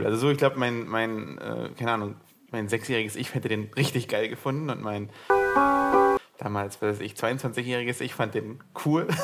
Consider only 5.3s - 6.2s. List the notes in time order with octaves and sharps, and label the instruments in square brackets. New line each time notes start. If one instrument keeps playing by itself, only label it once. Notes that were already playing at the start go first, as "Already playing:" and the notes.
Already playing: [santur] G4 B4
C#4
G4 B4